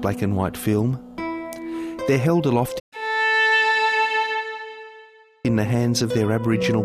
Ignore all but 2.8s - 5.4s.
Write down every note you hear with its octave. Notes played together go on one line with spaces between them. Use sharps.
A4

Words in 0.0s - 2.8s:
black and white film. They're held aloft